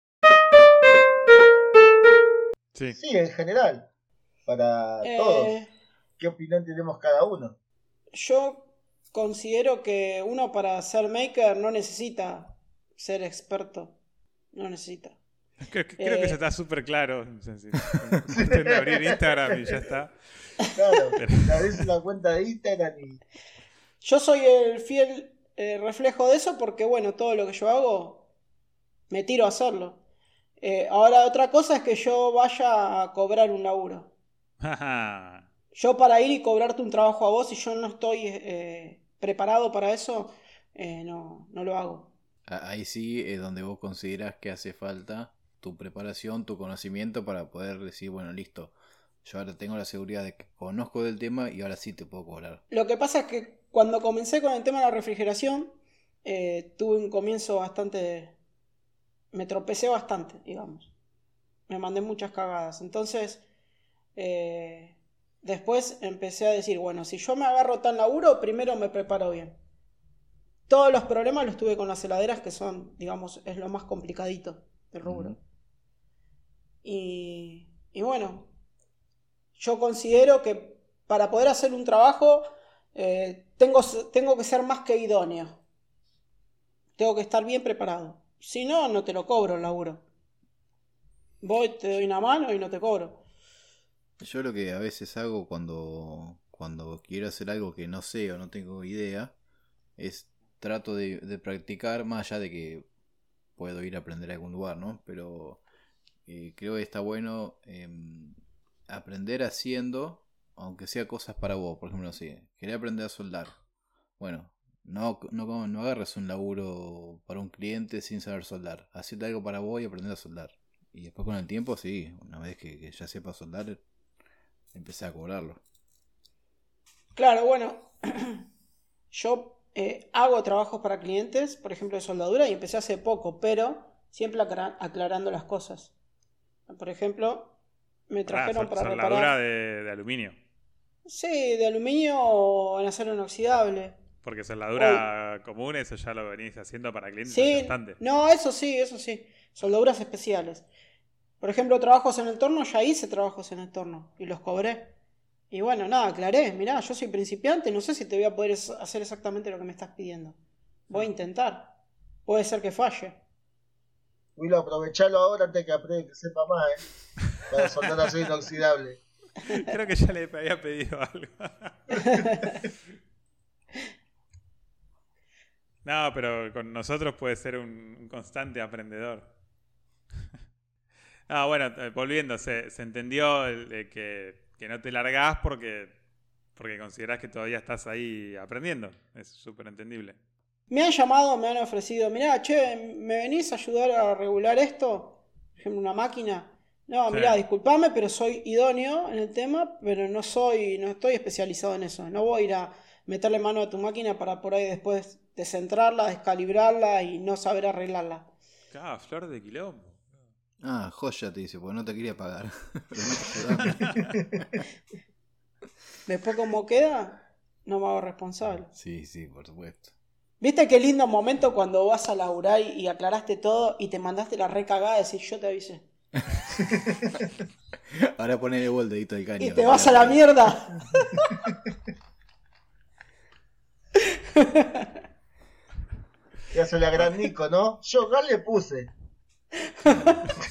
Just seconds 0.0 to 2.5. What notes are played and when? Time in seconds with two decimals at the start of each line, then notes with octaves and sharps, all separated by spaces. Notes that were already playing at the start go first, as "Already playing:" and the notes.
0.24 D#5
0.53 D5
0.83 C5
1.28 A#4
1.74 A4
2.04 A#4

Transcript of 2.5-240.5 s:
Sí. Sí, en general, para Eh, todos. ¿Qué opinión tenemos cada uno? Yo considero que uno para ser maker no necesita ser experto. No necesita. Creo, que- creo Eh. que está súper claro. De abrir Instagram y ya está. Claro, abrís la cuenta de Instagram y Yo soy el fiel eh, reflejo de eso porque, bueno, todo lo que yo hago, me tiro a hacerlo. Eh, ahora, otra cosa es que yo vaya a cobrar un laburo. Yo para ir y cobrarte un trabajo a vos, si yo no estoy eh, preparado para eso, eh, no, no lo hago. Ahí sí es donde vos consideras que hace falta tu preparación, tu conocimiento para poder decir, bueno, listo. Yo ahora tengo la seguridad de que conozco del tema y ahora sí te puedo cobrar. Lo que pasa es que cuando comencé con el tema de la refrigeración, eh, tuve un comienzo bastante... Me tropecé bastante, digamos. Me mandé muchas cagadas. Entonces, eh, después empecé a decir, bueno, si yo me agarro tan laburo, primero me preparo bien. Todos los problemas los tuve con las heladeras, que son, digamos, es lo más complicadito del rubro. y, y bueno, yo considero que para poder hacer un trabajo eh, tengo, tengo que ser más que idóneo. Tengo que estar bien preparado. Si no, no te lo cobro el laburo. Voy, te doy una mano y no te cobro. Yo lo que a veces hago cuando, cuando quiero hacer algo que no sé o no tengo idea, es trato de, practicar, más allá de que puedo ir a aprender a algún lugar, ¿no? Pero eh, creo que está bueno em, aprender haciendo, aunque sea cosas para vos. Por ejemplo, si quería aprender a soldar. Bueno, no, no, no agarres un laburo para un cliente sin saber soldar. Hacete algo para vos y aprender a soldar. Y después con el tiempo, sí, una vez que, que ya sepa soldar, empecé a cobrarlo. Claro, bueno, yo eh, hago trabajos para clientes, por ejemplo, de soldadura, y empecé hace poco, pero siempre aclara- aclarando las cosas. Por ejemplo, me trajeron Ah, para soldadura reparar... de, de aluminio. Sí, de aluminio o en acero inoxidable. Porque soldadura común, eso ya lo venís haciendo para clientes Sí, bastante. no, eso sí, eso sí. Soldaduras especiales. Por ejemplo, trabajos en el torno, ya hice trabajos en el torno y los cobré. Y bueno, nada, aclaré. Mirá, yo soy principiante, no sé si te voy a poder hacer exactamente lo que me estás pidiendo. Voy a intentar. Puede ser que falle. Willow, aprovechalo ahora antes que aprenda que sepa más, ¿eh? Para soldar acero inoxidable. Creo que ya le había pedido algo. No, pero con nosotros puede ser un constante aprendedor. No, bueno, eh, volviendo, se, se entendió el que, que no te largás porque, porque considerás que todavía estás ahí aprendiendo. Es súper entendible. Me han llamado, me han ofrecido, mirá, che, ¿me venís a ayudar a regular esto? Por ejemplo, una máquina. No, Sí. mirá, disculpame, pero soy idóneo en el tema, pero no soy, no estoy especializado en eso. No voy a ir a meterle mano a tu máquina para por ahí después descentrarla, descalibrarla y no saber arreglarla. Ah, flor de quilombo. Ah, joya te dice, porque no te quería pagar. No te. Después, como queda, no me hago responsable. sí, sí, por supuesto. ¿Viste qué lindo momento cuando vas a laburar y, y aclaraste todo y te mandaste la recagada de decir yo te avisé? Ahora ponele el dedito del caño. Y te vas a la mierda. ¿Qué hace la gran Nico, no? Yo gas le puse.